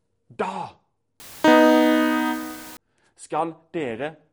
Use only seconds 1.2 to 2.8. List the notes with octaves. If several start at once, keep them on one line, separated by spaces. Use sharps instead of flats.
B3 D#4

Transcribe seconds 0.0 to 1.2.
Da